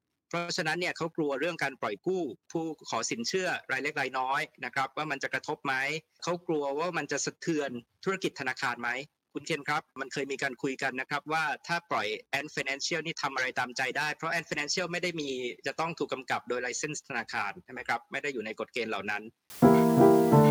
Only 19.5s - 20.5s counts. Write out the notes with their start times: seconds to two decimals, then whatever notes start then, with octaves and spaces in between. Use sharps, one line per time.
19.62 E3 A#3 E4 G4
19.97 E3 A#3 E4 G4
20.31 D3 A3 D4 A4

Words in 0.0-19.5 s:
เพราะฉะนั้นเนี่ยเขากลัวเรื่องการปล่อยกู้ ผู้ขอสินเชื่อรายเล็กรายน้อยนะครับว่ามันจะกระทบไหมเขากลัวว่ามันจะสะเทือนธุรกิจธนาคารไหมคุณเคนครับ มันเคยมีการคุยกันนะครับว่าถ้าปล่อย Ant Financial นี่ทำอะไรตามใจได้ เพราะ Ant Financial ไม่ได้มี จะต้องถูกกำกับโดย license ธนาคารใช่ไหมครับไม่ได้อยู่ในกฎเกณฑ์เหล่านั้น